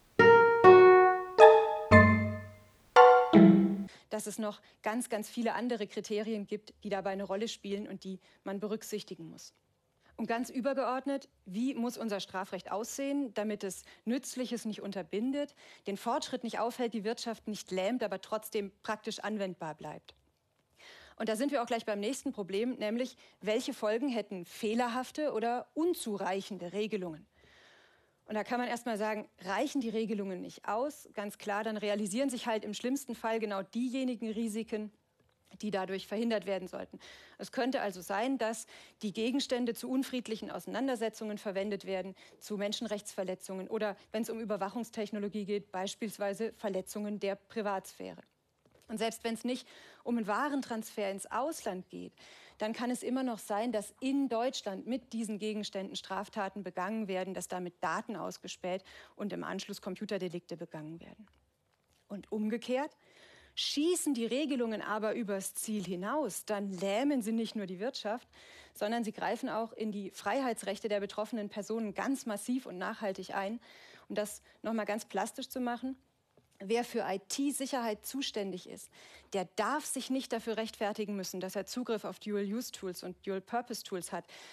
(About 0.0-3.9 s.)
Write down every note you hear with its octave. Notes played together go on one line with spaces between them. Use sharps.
A#4
F#4
A4 D#5 G#5 A5
G2 A3 D#5 C6 A6 C7
B4 F#5 A5 C6 C#6 F6
F3 G3 G#3 E4